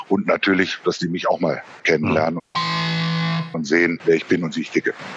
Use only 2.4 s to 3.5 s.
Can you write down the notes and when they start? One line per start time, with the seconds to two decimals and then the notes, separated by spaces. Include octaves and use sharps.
2.56 E3 C6